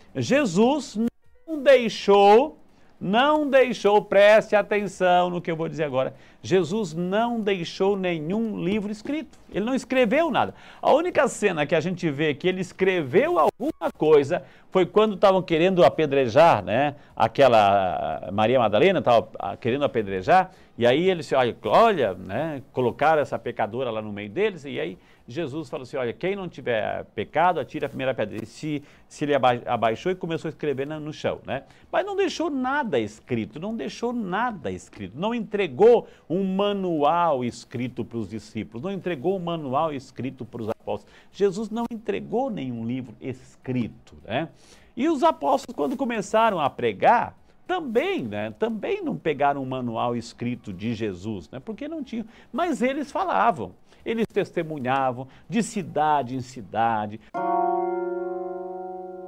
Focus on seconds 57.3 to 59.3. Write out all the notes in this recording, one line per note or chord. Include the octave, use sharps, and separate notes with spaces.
F#3 F4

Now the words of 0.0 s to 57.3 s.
Jesus não deixou, não deixou, preste atenção no que eu vou dizer agora. Jesus não deixou nenhum livro escrito. Ele não escreveu nada. A única cena que a gente vê que ele escreveu alguma coisa foi quando estavam querendo apedrejar, né? Aquela Maria Madalena estava querendo apedrejar, e aí ele disse, olha, olha, né? Colocaram essa pecadora lá no meio deles, e aí Jesus falou assim: olha, quem não tiver pecado, atira a primeira pedra. E se, se ele abaixou e começou a escrever no chão, né? Mas não deixou nada escrito, não deixou nada escrito, não entregou um manual escrito para os discípulos, não entregou um manual escrito para os apóstolos. Jesus não entregou nenhum livro escrito, né? E os apóstolos, quando começaram a pregar, também, né, também não pegaram um manual escrito de Jesus, né, porque não tinham, mas eles falavam, eles testemunhavam de cidade em cidade,